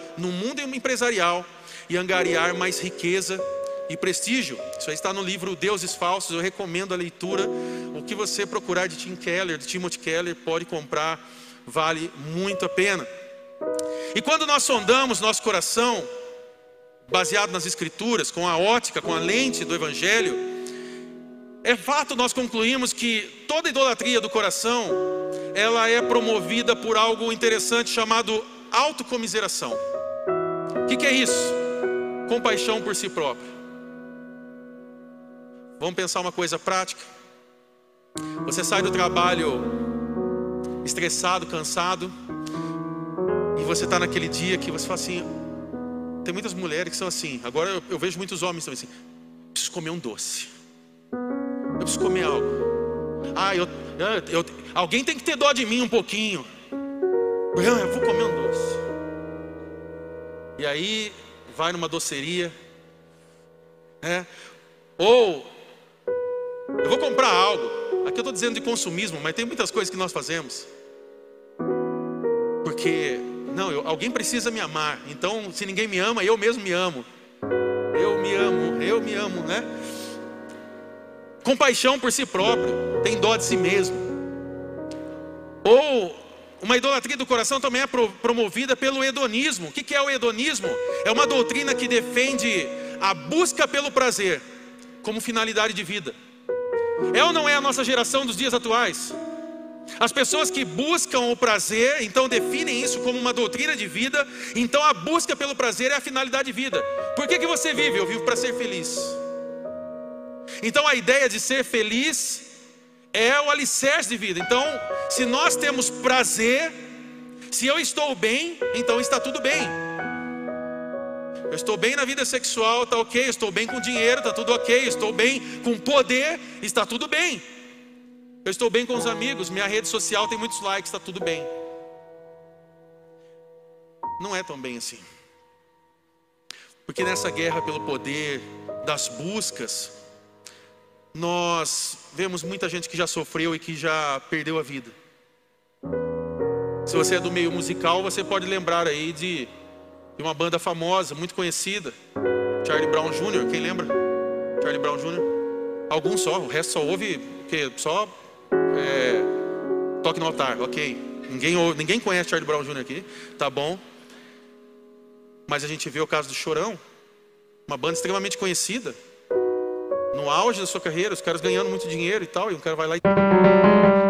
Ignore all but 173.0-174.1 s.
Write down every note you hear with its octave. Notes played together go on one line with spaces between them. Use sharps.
G3
G3
F#3
G3
G#3
G3